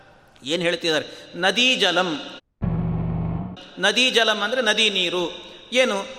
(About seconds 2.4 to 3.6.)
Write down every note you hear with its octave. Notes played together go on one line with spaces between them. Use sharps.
F1 A#2 E3 F#3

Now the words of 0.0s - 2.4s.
ಏನು ಹೇಳ್ತಿದ್ದಾರೆ? ನದೀ ಜಲಂ